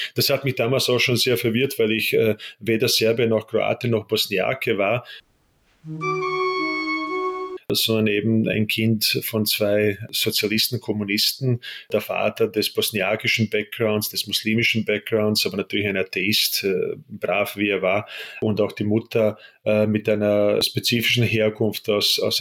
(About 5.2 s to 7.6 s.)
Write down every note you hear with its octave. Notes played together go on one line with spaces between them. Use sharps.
D#3
F#4 D6
C#6
D#4
F#4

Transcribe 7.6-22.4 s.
sondern eben ein Kind von zwei Sozialisten, Kommunisten, der Vater des Bosniaken irakischen Backgrounds, des muslimischen Backgrounds, aber natürlich ein Atheist, äh, brav wie er war, und auch die Mutter äh, mit einer spezifischen Herkunft aus, aus